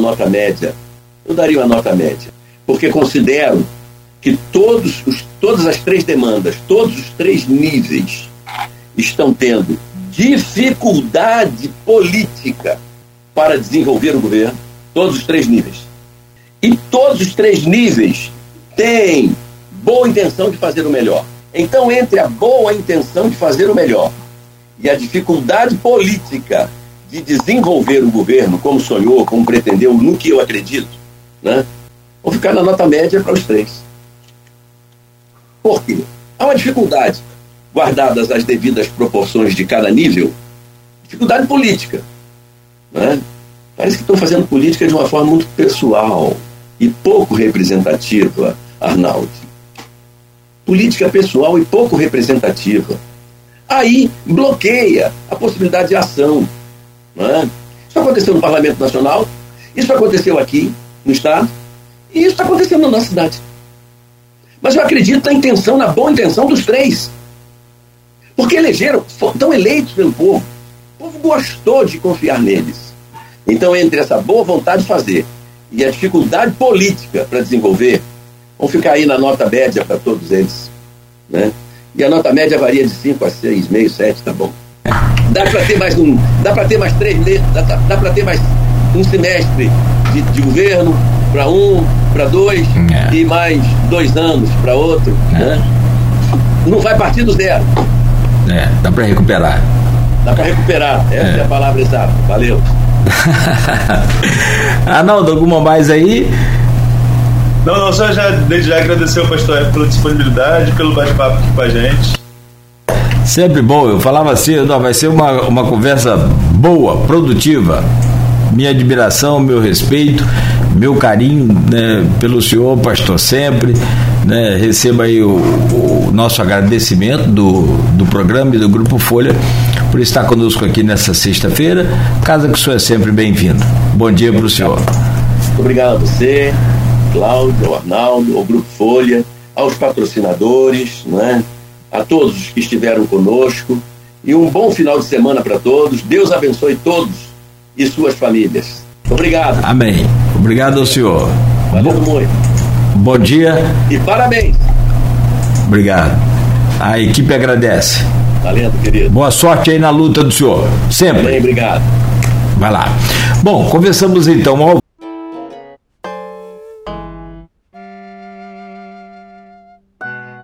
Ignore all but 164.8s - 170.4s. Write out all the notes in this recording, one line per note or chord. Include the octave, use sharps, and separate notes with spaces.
E4 A4 D5 G5
C#3 A#3 B3
G#4 C#5 B5
F#3 A4 C5 D5 G#5
G1 E3 G#3
G3 F5
B2 G#3 F#5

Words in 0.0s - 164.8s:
nota média. Eu daria uma nota média. Porque considero que todos os, todas as três demandas, todos os três níveis estão tendo dificuldade política para desenvolver o governo. Todos os três níveis. E todos os três níveis têm boa intenção de fazer o melhor. Então, entre a boa intenção de fazer o melhor e a dificuldade política de desenvolver o governo como sonhou, como pretendeu, no que eu acredito, né? vou ficar na nota média para os três. Por quê? Há uma dificuldade, guardadas as devidas proporções de cada nível, dificuldade política. Né? Parece que estão fazendo política de uma forma muito pessoal e pouco representativa, Arnaldo política pessoal e pouco representativa. Aí bloqueia a possibilidade de ação. É? Isso aconteceu no Parlamento Nacional, isso aconteceu aqui no Estado, e isso está acontecendo na nossa cidade. Mas eu acredito na intenção, na boa intenção dos três. Porque elegeram, estão eleitos pelo povo. O povo gostou de confiar neles. Então, entre essa boa vontade de fazer e a dificuldade política para desenvolver, Vamos ficar aí na nota média para todos eles. Né? E a nota média varia de 5 a 6, meio, 7, tá bom. Dá para ter mais um, dá para ter mais três meses, dá, dá para ter mais um semestre de, de governo para um, para dois é. e mais dois anos para outro. É. Né? Não vai partir do zero. É, dá para recuperar. Dá para recuperar, essa é. é a palavra exata. Valeu. Arnaldo, alguma mais aí? Não, não, só já, desde já agradecer ao pastor F pela disponibilidade, pelo bate-papo aqui com a gente. Sempre bom, eu falava assim, não, vai ser uma, uma conversa boa, produtiva. Minha admiração, meu respeito, meu carinho né, pelo senhor, pastor, sempre. Né, receba aí o, o, nosso agradecimento do, do programa e do Grupo Folha por estar conosco aqui nessa sexta-feira. Casa que o senhor é sempre bem-vindo. Bom dia para o senhor. Obrigado a você. Cláudio, ao Arnaldo, ao Grupo Folha, aos patrocinadores, né? a todos que estiveram conosco e um bom final de semana para todos. Deus abençoe todos e suas famílias. Obrigado. Amém. Obrigado ao senhor. Valeu Bo muito. Bom dia. E parabéns. Obrigado. A equipe agradece. Valendo, querido. Boa sorte aí na luta do senhor. Sempre. Bem, obrigado. Vai lá. Bom, conversamos então ao